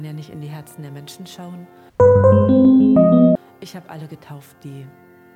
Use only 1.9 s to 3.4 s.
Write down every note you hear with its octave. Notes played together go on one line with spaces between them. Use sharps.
G2 B4
G2
C5
G#3
C4
C4
G#3
F3 D#5
B3